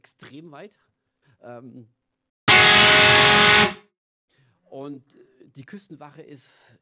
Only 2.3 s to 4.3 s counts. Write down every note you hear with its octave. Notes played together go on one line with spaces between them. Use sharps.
G#3 F#4